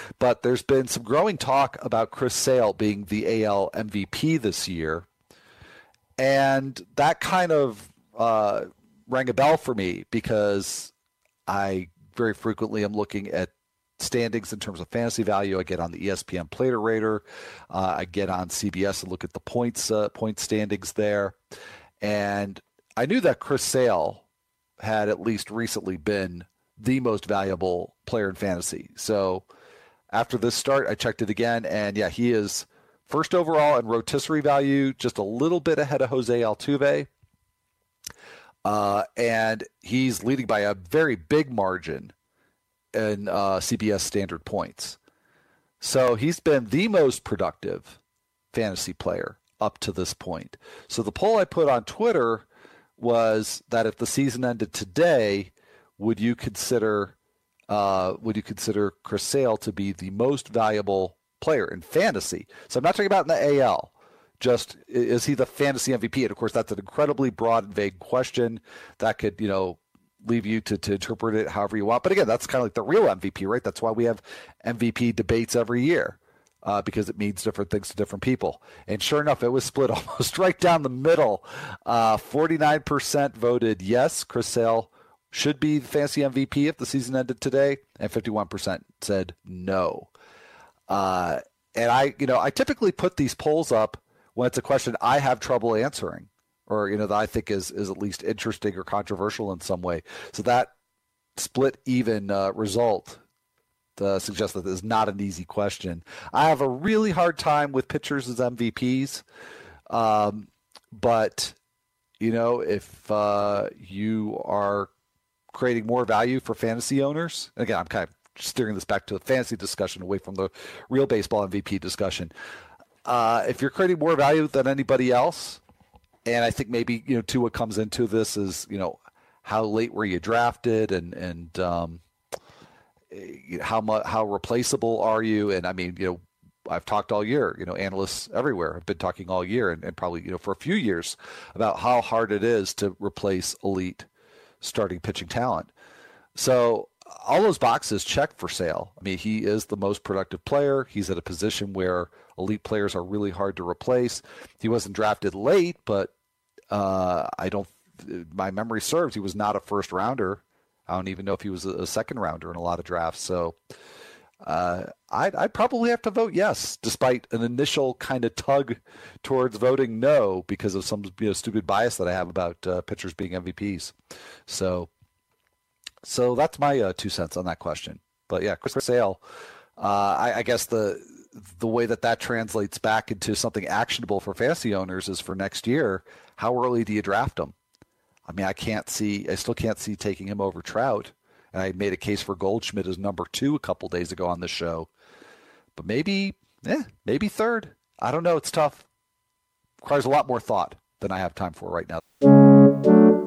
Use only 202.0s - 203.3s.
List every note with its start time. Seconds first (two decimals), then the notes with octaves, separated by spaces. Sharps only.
202.24 C#3 G#3 C#4
202.85 F#3 A3 D4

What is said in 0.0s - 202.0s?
but there's been some growing talk about Chris Sale being the AL MVP this year, and that kind of uh, rang a bell for me because I very frequently am looking at standings in terms of fantasy value. I get on the ESPN Player Rater. Uh, I get on CBS and look at the points uh, point standings there. And I knew that Chris Sale had at least recently been the most valuable player in fantasy. So after this start, I checked it again, and yeah, he is first overall in rotisserie value, just a little bit ahead of Jose Altuve. Uh, and he's leading by a very big margin in uh, CBS standard points. So he's been the most productive fantasy player up to this point. So the poll I put on Twitter was that if the season ended today, would you consider uh, would you consider Chris Sale to be the most valuable player in fantasy? So I'm not talking about in the AL. Just is he the fantasy MVP? And of course, that's an incredibly broad and vague question that could you know leave you to, to interpret it however you want. But again, that's kind of like the real MVP, right? That's why we have MVP debates every year. Uh, because it means different things to different people. And sure enough, it was split almost right down the middle. Uh, 49% voted yes, Chris Sale should be the fantasy MVP if the season ended today, and 51% said no. Uh, and I, you know, I typically put these polls up when it's a question I have trouble answering or you know that I think is is at least interesting or controversial in some way. So that split even uh, result uh, suggests that this is not an easy question. I have a really hard time with pitchers as MVPs, um, but you know if uh, you are creating more value for fantasy owners, again, I'm kind of steering this back to a fantasy discussion away from the real baseball MVP discussion. Uh, if you're creating more value than anybody else, and I think maybe you know too what comes into this is you know how late were you drafted and and um, how much how replaceable are you? And I mean you know I've talked all year. You know, analysts everywhere have been talking all year, and, and, probably you know for a few years about how hard it is to replace elite starting pitching talent. So all those boxes check for Sale. I mean, he is the most productive player. He's at a position where elite players are really hard to replace. He wasn't drafted late, but uh, I don't. My memory serves. He was not a first rounder. I don't even know if he was a, second rounder in a lot of drafts. So uh, I'd, I'd, probably have to vote yes, despite an initial kind of tug towards voting no because of some you know, stupid bias that I have about uh, pitchers being MVPs. So, so that's my uh, two cents on that question. But yeah, Chris Sale. Uh, I, I guess the the way that that translates back into something actionable for fantasy owners is for next year. How early do you draft him? I mean, I can't see. I still can't see taking him over Trout. And I made a case for Goldschmidt as number two a couple days ago on the show. But maybe, eh, maybe third. I don't know. It's tough. Requires a lot more thought than I have time for right now.